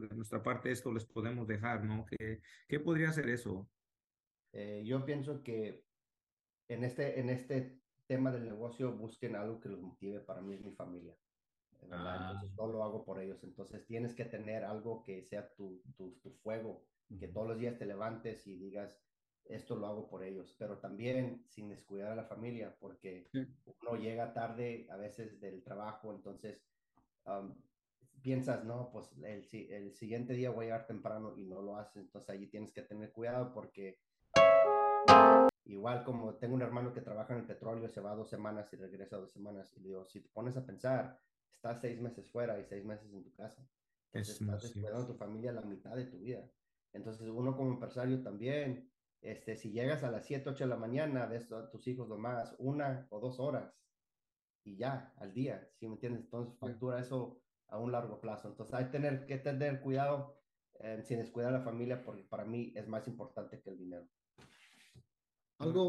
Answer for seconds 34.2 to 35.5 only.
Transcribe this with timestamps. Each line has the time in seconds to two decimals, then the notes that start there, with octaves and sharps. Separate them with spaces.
34.36 C#5 E5
34.65 G#4
35.08 A3 A#3 C4 G#4